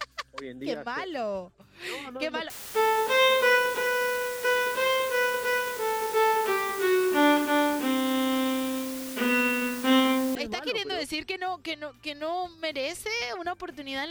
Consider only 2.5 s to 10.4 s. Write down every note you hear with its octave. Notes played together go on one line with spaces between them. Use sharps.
A4
C5
B4
B4
B4
C5
B4
B4
A4
A4
G4
F#4
D4
D4
C4
B3
C4